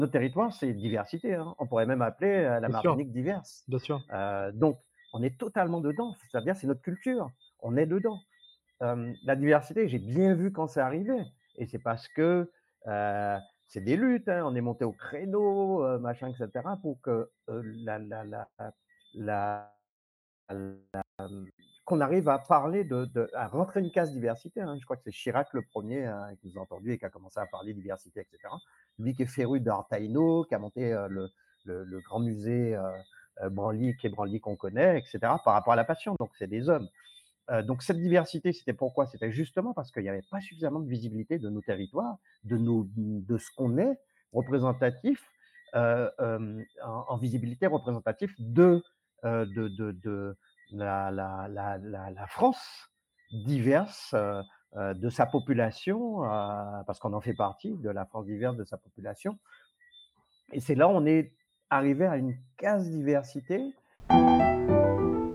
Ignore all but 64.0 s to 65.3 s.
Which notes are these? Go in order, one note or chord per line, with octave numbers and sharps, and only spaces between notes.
E2 E3 G5
G5
E2 B2 E5
G2 E3 D5
B4
E2 E3 G4
A4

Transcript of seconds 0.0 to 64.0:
Notre territoire, c'est diversité. Hein. On pourrait même appeler euh, la Martinique diverse. Bien sûr. donc, on est totalement dedans. C'est-à-dire, c'est notre culture. On est dedans. la diversité, j'ai bien vu quand c'est arrivé. Et c'est parce que c'est des luttes, hein. on est monté au créneau, euh, machin, etc., pour que euh, la, la, la, qu'on arrive à parler de, de, à rentrer une case diversité. Hein. Je crois que c'est Chirac le premier hein, que vous avez entendu et qui a commencé à parler diversité, etc. Lui qui est féru d'Artaino, qui a monté euh, le, le, le, grand musée euh, Branly, qui est Branly qu'on connaît, etc. Par rapport à la passion. Donc c'est des hommes. Donc cette diversité, c'était pourquoi? C'était justement parce qu'il n'y avait pas suffisamment de visibilité de nos territoires, de, nos, de ce qu'on est représentatif, euh, euh, en, visibilité représentative de, de, de, de la, la, la, la, France diverse de sa population, parce qu'on en fait partie de la France diverse de sa population. Et c'est là où on est arrivé à une case diversité,